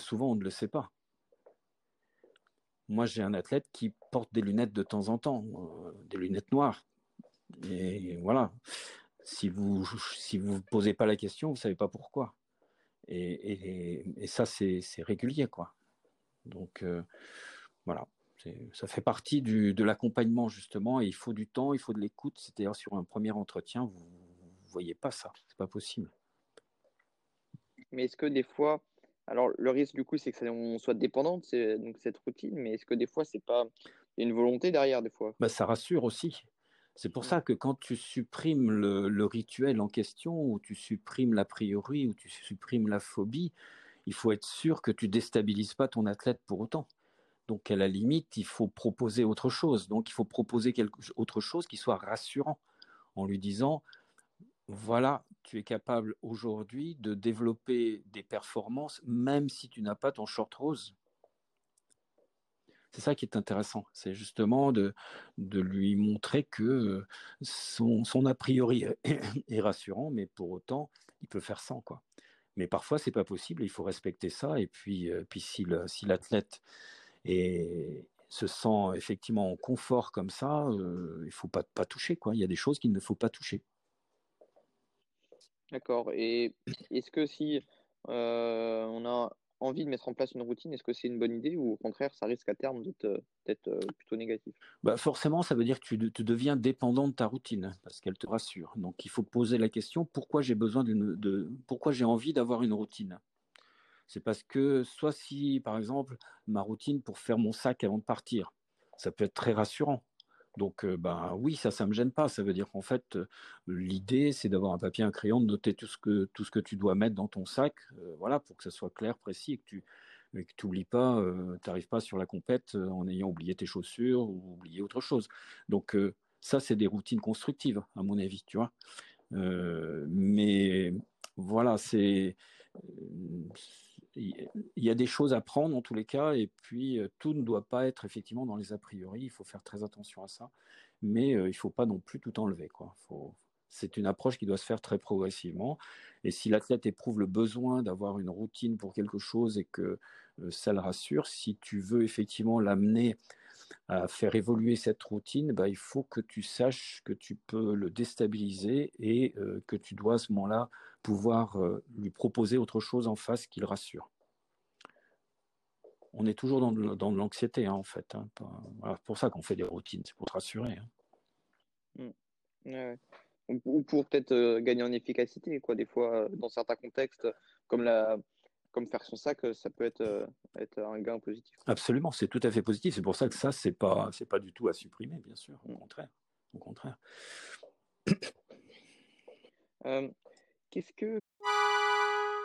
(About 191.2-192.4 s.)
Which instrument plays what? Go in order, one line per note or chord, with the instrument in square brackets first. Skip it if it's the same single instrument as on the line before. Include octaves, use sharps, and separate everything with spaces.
[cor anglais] G#4 [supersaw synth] B5 D6 F#6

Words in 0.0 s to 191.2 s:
souvent, on ne le sait pas. Moi, j'ai un athlète qui porte des lunettes de temps en temps, euh, des lunettes noires. Et voilà, si vous si vous posez pas la question, vous savez pas pourquoi. Et, et, ça, c'est régulier, quoi. Donc euh, voilà, ça fait partie du, de l'accompagnement justement. Et il faut du temps, il faut de l'écoute. C'est-à-dire sur un premier entretien, vous, ne voyez pas ça, c'est pas possible. Mais est-ce que des fois, alors le risque du coup, c'est que ça, on soit dépendant de donc cette routine, mais est-ce que des fois, c'est pas une volonté derrière des fois? Bah, ça rassure aussi. C'est pour ça que quand tu supprimes le, rituel en question, ou tu supprimes l'a priori, ou tu supprimes la phobie, il faut être sûr que tu déstabilises pas ton athlète pour autant. Donc à la limite, il faut proposer autre chose. Donc il faut proposer quelque autre chose qui soit rassurant en lui disant voilà, tu es capable aujourd'hui de développer des performances même si tu n'as pas ton short rose. C'est ça qui est intéressant, c'est justement de, lui montrer que son, a priori est, rassurant, mais pour autant, il peut faire sans. Quoi. Mais parfois, c'est pas possible, il faut respecter ça. Et puis, euh, puis si l'athlète se sent effectivement en confort comme ça, euh, il faut pas, pas toucher. Quoi. Il y a des choses qu'il ne faut pas toucher. D'accord. Et est-ce que si euh, on a envie de mettre en place une routine, est-ce que c'est une bonne idée ou au contraire, ça risque à terme d'être euh, plutôt négatif? Bah Forcément, ça veut dire que tu, deviens dépendant de ta routine parce qu'elle te rassure. Donc, il faut poser la question pourquoi j'ai besoin de, pourquoi j'ai envie d'avoir une routine? C'est parce que soit si, par exemple, ma routine pour faire mon sac avant de partir, ça peut être très rassurant. Donc, euh, bah oui, ça, ça me gêne pas. Ça veut dire qu'en fait, euh, l'idée, c'est d'avoir un papier, un crayon, de noter tout ce que tout ce que tu dois mettre dans ton sac, euh, voilà, pour que ça soit clair, précis, et que tu et que tu oublies pas, tu n'arrives pas sur la compète en ayant oublié tes chaussures ou oublié autre chose. Donc ça, c'est des routines constructives, à mon avis, tu vois. mais voilà, c'est il y a des choses à prendre en tous les cas, et puis euh, tout ne doit pas être effectivement dans les a priori. Il faut faire très attention à ça, mais euh, il ne faut pas non plus tout enlever. Quoi. C'est une approche qui doit se faire très progressivement. Et si l'athlète éprouve le besoin d'avoir une routine pour quelque chose et que euh, ça le rassure, si tu veux effectivement l'amener à faire évoluer cette routine, bah, il faut que tu saches que tu peux le déstabiliser et euh, que tu dois à ce moment-là pouvoir euh, lui proposer autre chose en face qui le rassure. On est toujours dans de, l'anxiété, hein, en fait. Hein, c'est pour ça qu'on fait des routines, c'est pour te rassurer. Hein. Mmh ou pour peut-être euh, gagner en efficacité quoi des fois euh, dans certains contextes comme la comme faire son sac ça peut être euh, être un gain positif. Absolument c'est tout à fait positif. C'est pour ça que ça c'est pas c'est pas du tout à supprimer bien sûr. Au mm. contraire. Au contraire. Qu'est-ce que